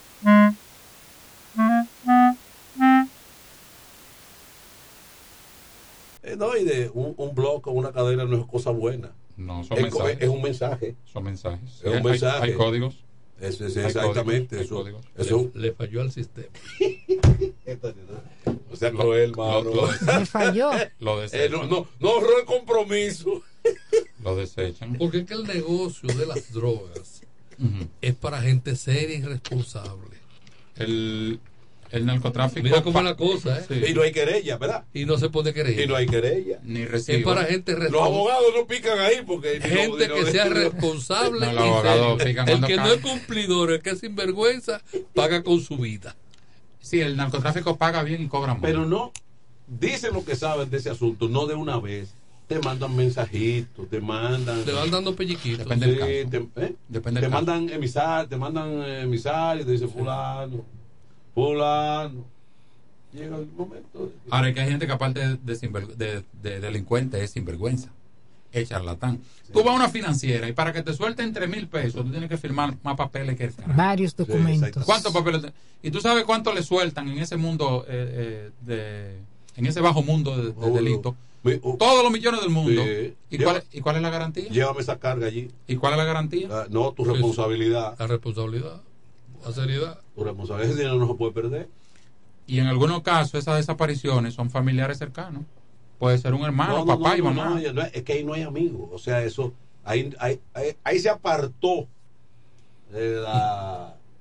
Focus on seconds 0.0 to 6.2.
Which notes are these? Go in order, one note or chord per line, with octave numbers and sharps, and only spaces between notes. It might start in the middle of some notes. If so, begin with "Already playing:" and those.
G#3
A3
A#3
B3
C4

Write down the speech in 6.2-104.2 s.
eh, no, y de un, un blog con una cadena no es cosa buena. No, son es, mensajes. es un mensaje. Son mensajes. Es un Hay- mensaje. hay códigos. Es, es- Hay exactamente. códigos, hay eso, códigos. eso- Le falló al sistema. o sea, cruel, mano. lo- Le falló. Lo Eh, desechan. no, no, no ahorró el compromiso. Lo desechan. Porque es que el negocio de las drogas es para gente seria y responsable. El, el narcotráfico. Mira cómo es la cosa, ¿eh? Sí. Y no hay querella, ¿verdad? Y no se pone querella. Y no hay querella. Ni Es recibo. para gente Los abogados no pican ahí porque. Gente que sea responsable. No, los abogados pican el que no es cumplidor, el que es sinvergüenza, paga con su vida. Sí, el narcotráfico paga bien y cobra mal. Pero no, dicen lo que saben de ese asunto, no de una vez. Te mandan mensajitos, te mandan. Te van dando pelliquitos. Depende del Sí, caso. te, ¿eh? Depende te del caso. mandan emisar, te mandan emisarios, te dice fulano, fulano. Llega el momento. de- Ahora, es que hay gente que aparte de, de sinver- de- de delincuente es sinvergüenza. Es charlatán. Tú vas a una financiera y para que te suelten tres mil pesos, tú tienes que firmar más papeles que el carajo. Varios documentos. ¿Cuántos papeles? te- Y tú sabes cuánto le sueltan en ese mundo, eh, eh, de, en ese bajo mundo de, de Oh, delito. mi- oh, Todos los millones del mundo. Sí. ¿Y, Lleva- cuál, ¿Y cuál es la garantía? Llévame esa carga allí. ¿Y cuál es la garantía? Ah, no, tu responsabilidad. La responsabilidad, la seriedad. Tu responsabilidad. Ese dinero no se puede perder. Y en algunos casos esas desapariciones son familiares cercanos. Puede ser un hermano, No, no, papá no, y mamá. es que ahí no hay amigos. O sea, eso. Ahí, ahí, ahí, ahí se apartó eh, la-